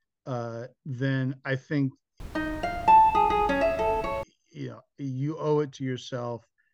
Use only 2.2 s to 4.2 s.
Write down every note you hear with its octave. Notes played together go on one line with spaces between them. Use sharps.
D#4
F5
A5
G#4
G#4
C#4
E5
A4
C#5